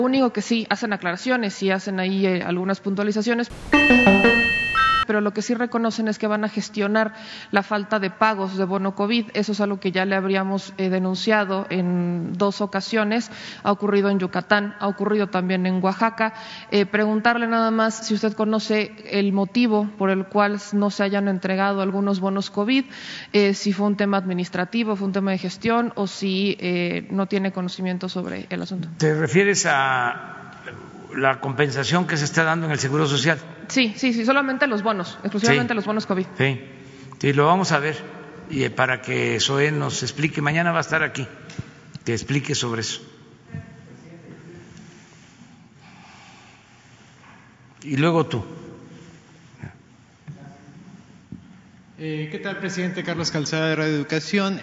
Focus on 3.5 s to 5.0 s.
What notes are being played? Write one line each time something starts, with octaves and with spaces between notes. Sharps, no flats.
D4 A#6 E7 G7
B3
G3
A#3 A#6 E7 G7
E6 G6 A#6